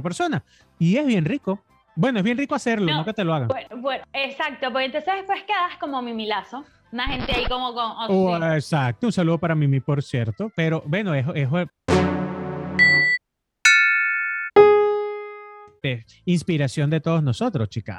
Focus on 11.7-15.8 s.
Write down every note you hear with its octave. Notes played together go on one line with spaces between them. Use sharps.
F2 D3 F#3
B6
F6 F#6 A6 C#7 D#7 E7
G#4